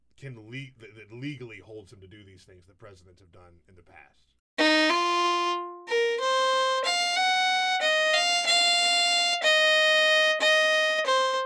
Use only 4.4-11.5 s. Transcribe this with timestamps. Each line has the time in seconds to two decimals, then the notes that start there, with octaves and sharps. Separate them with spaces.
4.58 D#4
4.90 F4
5.88 A#4
6.20 C5
6.84 F5
7.16 F#5
7.82 D#5
8.14 F5
8.46 F5
9.44 D#5
10.41 D#5
11.06 C5